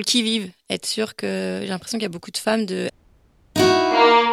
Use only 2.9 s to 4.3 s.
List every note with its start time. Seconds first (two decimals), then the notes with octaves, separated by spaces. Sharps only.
3.56 D#4 E4 F#4
3.94 A#3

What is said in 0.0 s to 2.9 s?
qui-vive. Être sûr que j'ai l'impression qu'il y a beaucoup de femmes de,